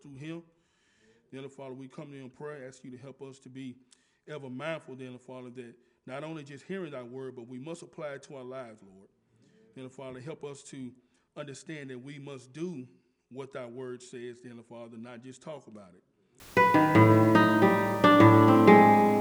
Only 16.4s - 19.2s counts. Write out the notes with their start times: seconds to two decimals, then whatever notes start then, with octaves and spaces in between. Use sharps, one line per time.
16.57 B4
16.74 D#3
16.95 A2
17.35 D#4
17.62 G3
18.04 D4
18.20 A2
18.48 C4
18.67 G#3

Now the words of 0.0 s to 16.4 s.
through him. Dear Father, we come to you in prayer, ask you to help us to be ever mindful, dear Father, that not only just hearing that word, but we must apply it to our lives, Lord. Dear Father, help us to understand that we must do what that word says, dear Father, not just talk about it.